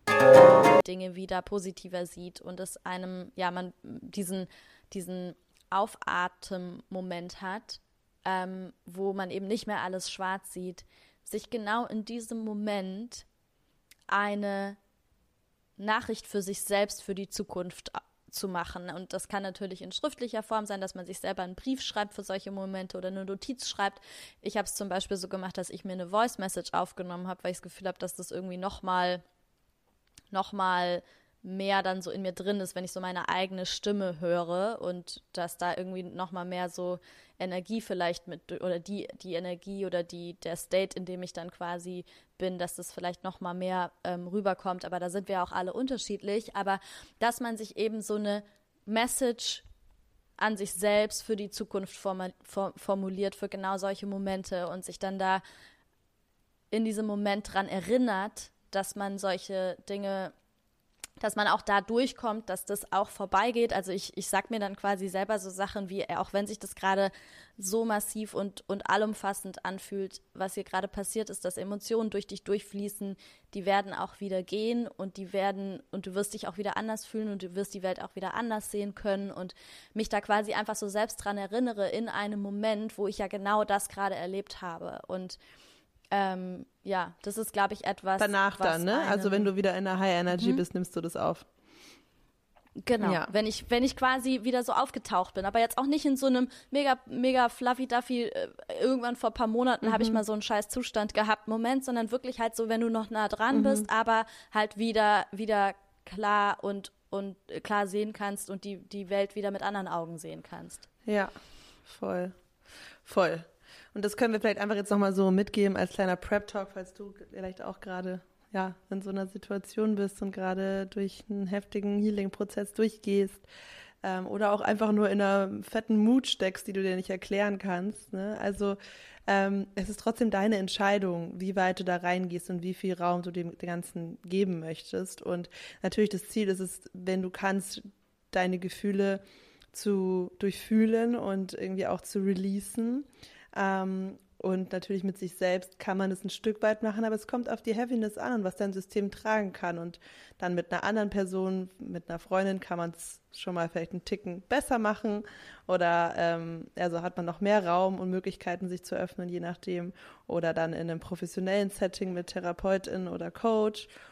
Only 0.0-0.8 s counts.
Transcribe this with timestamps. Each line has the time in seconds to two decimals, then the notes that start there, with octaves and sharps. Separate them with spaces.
0.07 G#4 C#5 D5 G#5 A5
0.20 C3
0.33 E3 G3 D#4 F4 F#4
0.50 A3
0.63 G#3 D#4 F4 G#4 C#5 F5